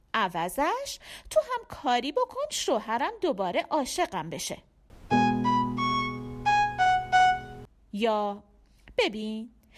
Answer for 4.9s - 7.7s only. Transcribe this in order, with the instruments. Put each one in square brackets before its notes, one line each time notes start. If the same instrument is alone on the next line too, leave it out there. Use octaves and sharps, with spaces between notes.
[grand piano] B2 G#3 B3 [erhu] G#5
[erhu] B5
C#6
G#5
F#5
F#5